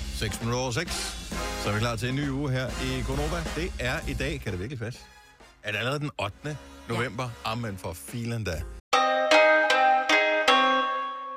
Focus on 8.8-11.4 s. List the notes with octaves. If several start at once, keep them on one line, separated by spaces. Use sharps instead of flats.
C4 D#5
D#4 G#4
C4
D#4 G#4
C4 C#5